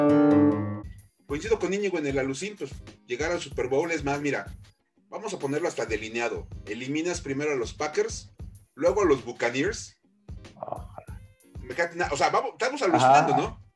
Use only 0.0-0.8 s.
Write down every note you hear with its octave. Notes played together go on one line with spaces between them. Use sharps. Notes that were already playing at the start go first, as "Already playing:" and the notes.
Already playing: D3 D4
D#3
G#2
G#2